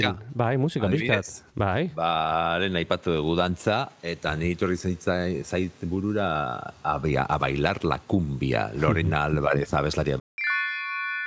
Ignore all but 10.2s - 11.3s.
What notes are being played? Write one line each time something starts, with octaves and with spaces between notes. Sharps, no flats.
C#6 F#6 A6 C7 D7